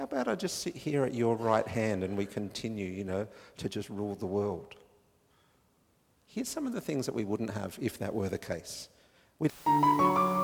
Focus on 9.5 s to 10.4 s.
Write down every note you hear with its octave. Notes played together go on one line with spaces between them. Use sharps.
D3 A#5
B5
F#3 C#6
D6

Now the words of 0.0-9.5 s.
about I just sit here at your right hand and we continue, you know, to just rule the world? Here's some of the things that we wouldn't have if that were the case. We'd